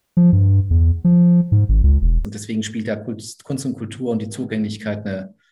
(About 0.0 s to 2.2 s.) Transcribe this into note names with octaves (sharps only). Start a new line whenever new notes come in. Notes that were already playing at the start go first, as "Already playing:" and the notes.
F3
G2
E2
F3
G#2
G#1
C#2
E1